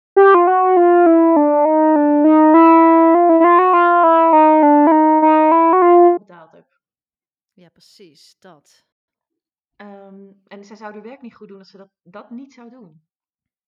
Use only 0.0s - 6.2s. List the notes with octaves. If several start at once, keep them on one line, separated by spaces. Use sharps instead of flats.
G4
F4
F#4
F4
E4
D4
D#4
D4
D#4
E4
F4
E4
E4
F4
F#4
F4
E4
D#4
D4
E4
D#4
D#4
E4
F#4
F4